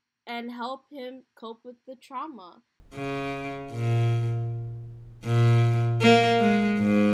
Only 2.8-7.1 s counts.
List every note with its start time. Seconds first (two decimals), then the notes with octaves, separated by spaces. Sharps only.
2.95 C#3
3.72 A#2
5.25 A#2
6.01 A#3
6.40 G#3
6.79 G#2